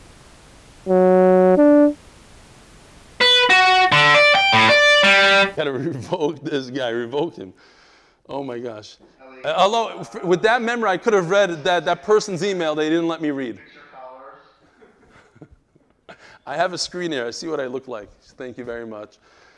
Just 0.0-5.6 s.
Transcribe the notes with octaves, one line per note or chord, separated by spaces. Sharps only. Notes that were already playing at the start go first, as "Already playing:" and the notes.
F#3
D4
B4
F#4
D3
D5
G5
A2
D5
G3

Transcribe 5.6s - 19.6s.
got to revoke this guy. Revoke him. Oh my gosh. Uh, Although with that memory, I could have read that, that person's email. They didn't let me read. I have a screen here. I see what I look like. Thank you very much.